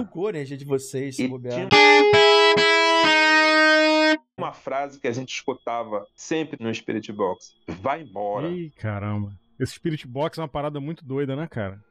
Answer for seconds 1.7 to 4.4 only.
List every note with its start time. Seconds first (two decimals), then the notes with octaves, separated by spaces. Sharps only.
1.72 D4 G#4
2.14 E4
2.57 E4
3.04 D#4